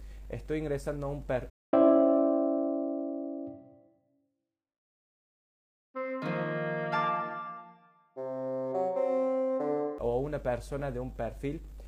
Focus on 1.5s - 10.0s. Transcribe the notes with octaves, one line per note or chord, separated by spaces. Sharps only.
C#4 E4 C5 D5 E5 G5
C4
D#3 F3 A#3
F5 A5 D6
C3
F#3
C4
D3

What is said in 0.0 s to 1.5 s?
estoy ingresando a, un